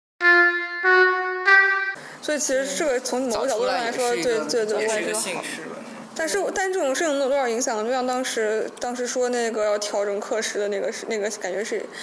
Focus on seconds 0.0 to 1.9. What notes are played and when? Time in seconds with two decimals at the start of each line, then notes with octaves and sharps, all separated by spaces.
0.22 F4
0.84 F#4
1.46 G4